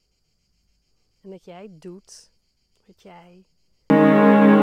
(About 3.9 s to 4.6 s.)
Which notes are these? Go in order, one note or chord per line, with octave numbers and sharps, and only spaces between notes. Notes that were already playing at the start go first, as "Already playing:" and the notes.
Already playing: D#3 G#3 C#4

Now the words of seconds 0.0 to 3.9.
En dat jij doet wat jij